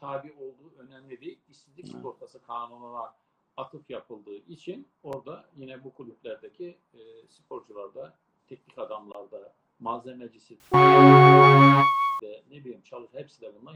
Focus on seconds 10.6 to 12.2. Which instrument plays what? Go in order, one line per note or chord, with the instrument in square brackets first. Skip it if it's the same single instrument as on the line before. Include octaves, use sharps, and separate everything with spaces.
[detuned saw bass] C#3 [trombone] F#4 [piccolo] C#6